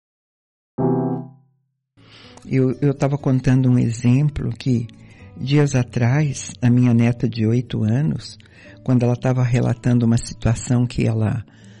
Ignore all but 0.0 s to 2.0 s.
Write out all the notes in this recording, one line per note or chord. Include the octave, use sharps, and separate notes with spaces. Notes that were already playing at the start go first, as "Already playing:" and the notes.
C3 E3 B3 F#4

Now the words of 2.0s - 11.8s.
Eu estava contando um exemplo que dias atrás, a minha neta de oito anos, quando ela estava relatando uma situação que ela,